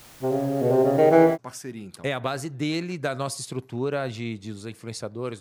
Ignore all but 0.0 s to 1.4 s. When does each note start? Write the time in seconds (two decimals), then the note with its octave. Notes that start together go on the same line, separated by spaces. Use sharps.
0.22 C3
0.31 C#3
0.62 B2
0.70 C3
0.84 C#3
0.98 D#3
1.11 E3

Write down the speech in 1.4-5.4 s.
parceria, então? É, a base dele, da nossa estrutura de, de dos influenciadores,